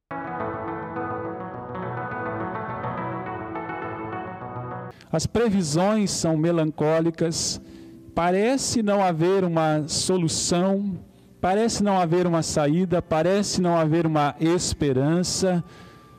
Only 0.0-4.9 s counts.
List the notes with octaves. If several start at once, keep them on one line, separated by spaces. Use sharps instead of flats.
E3 C#4
E3 B3
A2 A3
A2
E3 A3
E3
A2 B3
A2
F#3
F#3
B2
B2
F#3
E3 A3
E3 B3
A2 B3
A2 A3
F#3
F#3 A3
B2 A3
B2 F#3
F#3 E4
F#3
A2 F#4
A2
E3 A4
E3 F#4
A2 A4
A2
F#3 F#4
F#3
B2
B2
F#3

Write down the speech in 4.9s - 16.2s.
as previsões são melancólicas. Parece não haver uma solução, parece não haver uma saída, parece não haver uma esperança,